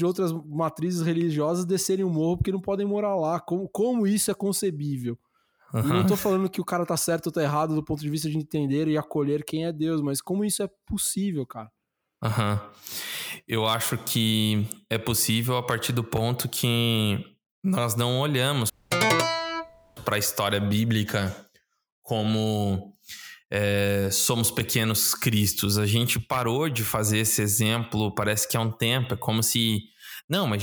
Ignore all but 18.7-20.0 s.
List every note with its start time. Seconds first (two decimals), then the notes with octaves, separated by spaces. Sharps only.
18.92 F3
19.01 A3
19.10 E3
19.20 E4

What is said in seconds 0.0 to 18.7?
de outras matrizes religiosas descerem o morro porque não podem morar lá. Como, como isso é concebível? Uhum. E não tô falando que o cara tá certo ou tá errado do ponto de vista de entender e acolher quem é Deus, mas como isso é possível, cara? Uhum. Eu acho que é possível a partir do ponto que nós não olhamos